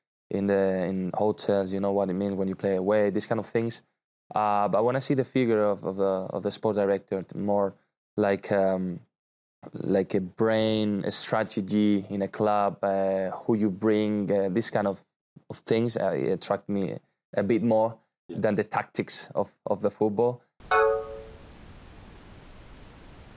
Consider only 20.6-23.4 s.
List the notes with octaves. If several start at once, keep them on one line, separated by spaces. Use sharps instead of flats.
A4 C#5 F#5 D#6